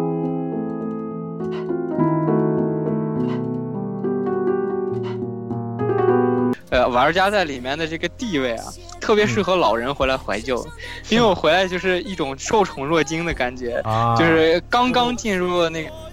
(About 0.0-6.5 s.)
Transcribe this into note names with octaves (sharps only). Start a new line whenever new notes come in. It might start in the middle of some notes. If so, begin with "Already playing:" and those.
Already playing: E3 C4 G#4
C4
A3
A3
E3
A3 F#4
C4 F4
D#4
D#3 E4
A3 F#4
D#3
A3
B2
B2
G3
B3 G4
F#4
B3
G4
G3
F#4
A#2
A#2
A#2
A#2 G#4
G4
F#4
B3 G4
B3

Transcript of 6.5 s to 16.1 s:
呃玩家在里面的这个地位啊，特别适合老人回来怀旧。因为我回来就是一种受宠若惊的感觉，就是刚刚进入那个